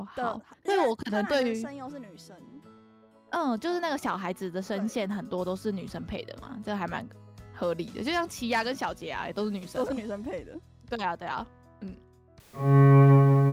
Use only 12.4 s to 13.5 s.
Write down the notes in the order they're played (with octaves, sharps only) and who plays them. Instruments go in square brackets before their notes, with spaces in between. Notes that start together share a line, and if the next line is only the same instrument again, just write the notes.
[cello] C#3